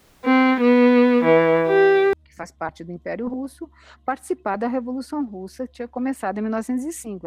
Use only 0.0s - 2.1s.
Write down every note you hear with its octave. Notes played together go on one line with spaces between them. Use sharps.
C4
B3
E3
G4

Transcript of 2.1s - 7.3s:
que faz parte do Império Russo, participar da Revolução Russa, que tinha começado em 1905.